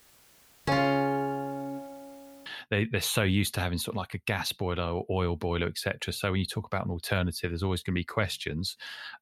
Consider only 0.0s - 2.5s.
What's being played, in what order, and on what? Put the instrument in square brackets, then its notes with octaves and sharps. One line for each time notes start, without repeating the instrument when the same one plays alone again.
[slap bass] C#3 [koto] C#4 F4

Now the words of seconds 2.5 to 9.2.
they they're so used to having sort of like a gas boiler or oil boiler, etc. So when you talk about an alternative, there's always going to be questions,